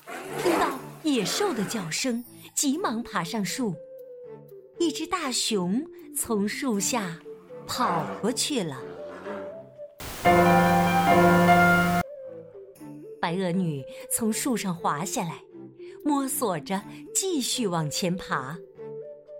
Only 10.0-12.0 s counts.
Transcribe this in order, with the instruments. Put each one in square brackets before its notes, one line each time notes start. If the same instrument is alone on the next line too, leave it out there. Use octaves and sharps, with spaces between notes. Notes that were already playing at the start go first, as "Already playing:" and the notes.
[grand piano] G2 F3 F5
G5
G5
G5
G2 F3 F5
F5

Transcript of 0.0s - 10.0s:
听到野兽的叫声，急忙爬上树。一只大熊从树下跑过去了。